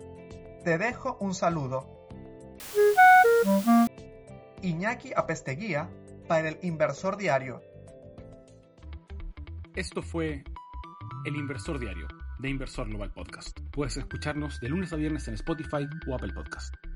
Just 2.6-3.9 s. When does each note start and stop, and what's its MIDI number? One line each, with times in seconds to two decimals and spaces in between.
2.75 2.90 68
2.97 3.23 78
3.24 3.40 70
3.45 3.58 55
3.65 3.84 58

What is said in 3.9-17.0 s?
Iñaki Apesteguía para el Inversor Diario. Esto fue El Inversor Diario de Inversor Global Podcast. Puedes escucharnos de lunes a viernes en Spotify o Apple Podcast.